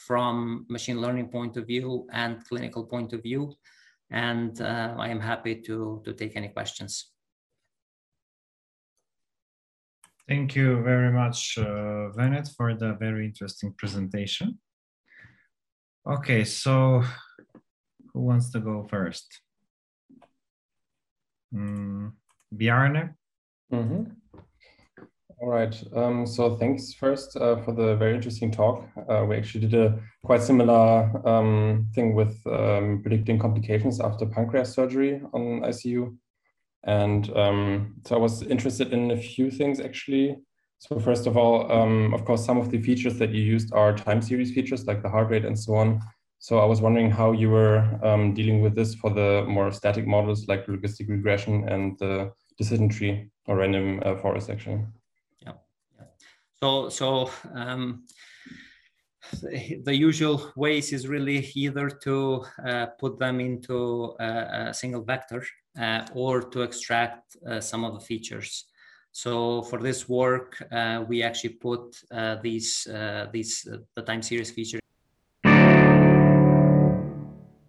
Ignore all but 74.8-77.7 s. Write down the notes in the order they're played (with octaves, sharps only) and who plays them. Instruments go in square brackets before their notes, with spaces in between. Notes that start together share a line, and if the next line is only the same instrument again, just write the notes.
[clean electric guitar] D2 A2 F#3 D#4 D5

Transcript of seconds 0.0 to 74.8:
from machine learning point of view and clinical point of view and uh, I am happy to, to take any questions. Thank you very much, uh, Venet, for the very interesting presentation. Okay, so who wants to go first? Mm, Bjarne? Mm -hmm. All right. Um, so thanks first uh, for the very interesting talk. Uh, we actually did a quite similar um, thing with um, predicting complications after pancreas surgery on ICU. And um, so I was interested in a few things actually. So first of all, um, of course, some of the features that you used are time series features like the heart rate and so on. So I was wondering how you were um, dealing with this for the more static models like logistic regression and the decision tree or random uh, forest actually. Yeah. yeah. So, so um, the usual ways is really either to uh, put them into a, a single vector uh, or to extract uh, some of the features. So for this work, uh, we actually put uh, these, uh, these the time series feature